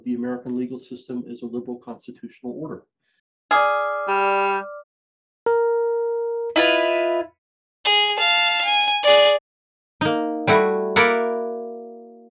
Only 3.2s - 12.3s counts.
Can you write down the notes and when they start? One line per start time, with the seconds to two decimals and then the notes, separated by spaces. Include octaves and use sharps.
3.51 G#4 D5 D6 F6
4.08 G3
5.46 A#4
6.56 E4 F4 B4 D#5
7.85 G#4
8.17 F5 A5
8.64 G#5
9.03 G#4 D5
10.01 A#3 D#4
10.47 G3 A3 E4 F#4
10.96 A#3 E4 A#4 D5 E5 F#5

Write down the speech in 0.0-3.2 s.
the American legal system is a liberal constitutional order.